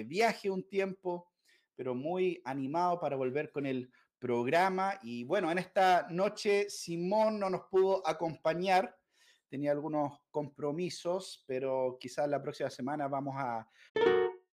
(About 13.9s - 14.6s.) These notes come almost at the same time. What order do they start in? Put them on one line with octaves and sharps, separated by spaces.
A4 A#4 F#4